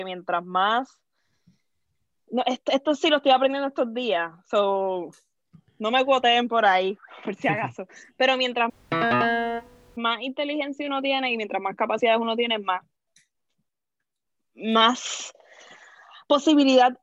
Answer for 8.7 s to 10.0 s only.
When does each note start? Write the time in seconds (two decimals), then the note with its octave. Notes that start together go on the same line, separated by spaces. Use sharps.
8.92 E3
9.01 A#3
9.11 B2
9.21 A#3